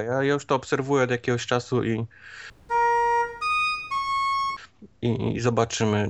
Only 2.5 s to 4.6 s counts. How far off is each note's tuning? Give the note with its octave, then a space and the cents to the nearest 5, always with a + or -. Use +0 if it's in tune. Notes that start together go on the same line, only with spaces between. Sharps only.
A#4 +20
D#6 -5
C#6 -20